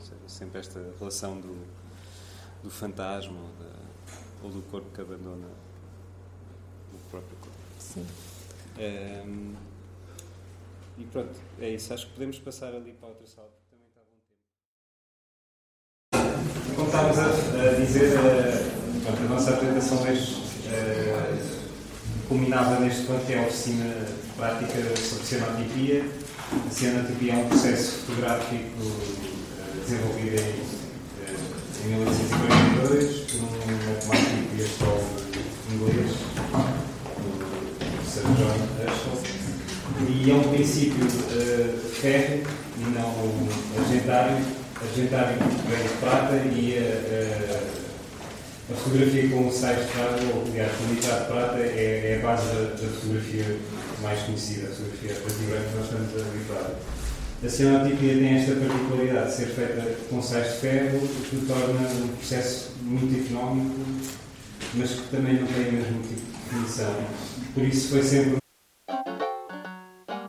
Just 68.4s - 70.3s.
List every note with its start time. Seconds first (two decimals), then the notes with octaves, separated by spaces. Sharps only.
68.88 C4 C#4 D5 E5 G5
69.06 F#3 A3 C#4 F4
69.20 F#4 A4 C5 F5 G5
69.49 F#3 D4
69.65 F#3
70.08 G3 G#3 A#3 F#5 G#5